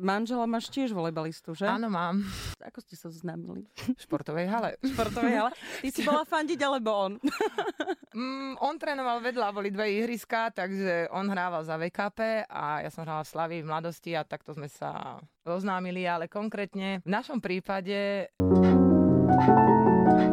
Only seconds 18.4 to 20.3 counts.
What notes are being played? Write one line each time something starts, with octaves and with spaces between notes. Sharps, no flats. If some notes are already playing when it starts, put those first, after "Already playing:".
Already playing: F#2
F#3
C4
D#4
C3
C3 F#5
A5
A3 F#5
A5
A3 A#5
F#3 A5
D#4 F#5